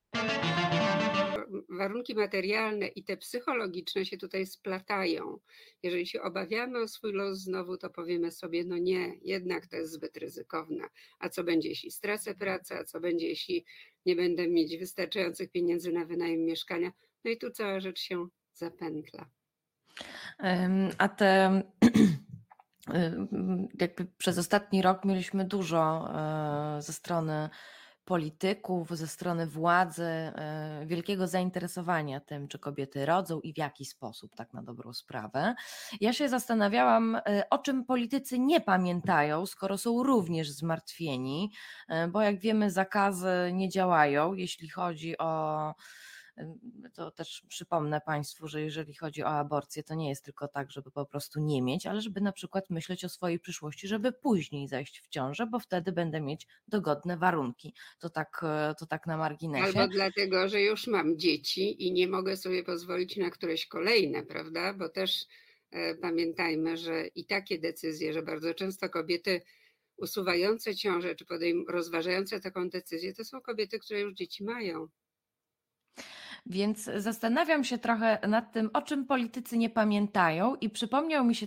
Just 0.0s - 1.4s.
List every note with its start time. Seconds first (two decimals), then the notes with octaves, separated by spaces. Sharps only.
0.15 A3 A#3
0.29 C#4
0.43 E3 F4
0.57 F3
0.72 E3 D4
0.80 A3
0.86 G3
1.00 A3
1.14 G3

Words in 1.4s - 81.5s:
warunki materialne i te psychologiczne się tutaj splatają. Jeżeli się obawiamy o swój los znowu, to powiemy sobie, no nie, jednak to jest zbyt ryzykowne. A co będzie, jeśli stracę pracę, a co będzie, jeśli nie będę mieć wystarczających pieniędzy na wynajem mieszkania? No i tu cała rzecz się zapętla. A te jakby przez ostatni rok mieliśmy dużo e, ze strony polityków, ze strony władzy e, wielkiego zainteresowania tym, czy kobiety rodzą i w jaki sposób, tak na dobrą sprawę. Ja się zastanawiałam, e, o czym politycy nie pamiętają, skoro są również zmartwieni, e, bo jak wiemy, zakazy nie działają, jeśli chodzi o to też przypomnę Państwu, że jeżeli chodzi o aborcję, to nie jest tylko tak, żeby po prostu nie mieć, ale żeby na przykład myśleć o swojej przyszłości, żeby później zajść w ciążę, bo wtedy będę mieć dogodne warunki. To tak, to tak na marginesie. Albo dlatego, że już mam dzieci i nie mogę sobie pozwolić na któreś kolejne, prawda? Bo też e, pamiętajmy, że i takie decyzje, że bardzo często kobiety usuwające ciążę czy rozważające taką decyzję, to są kobiety, które już dzieci mają. Więc zastanawiam się trochę nad tym, o czym politycy nie pamiętają, i przypomniał mi się